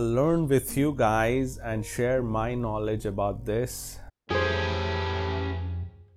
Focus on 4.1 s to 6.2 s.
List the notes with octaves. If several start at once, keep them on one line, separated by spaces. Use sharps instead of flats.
F2 A2 E3 C#4 G4 G#4 C5